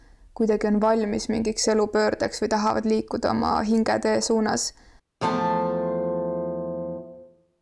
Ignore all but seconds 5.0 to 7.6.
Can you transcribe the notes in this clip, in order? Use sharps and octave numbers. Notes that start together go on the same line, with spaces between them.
E2 F3 A3 C5 A5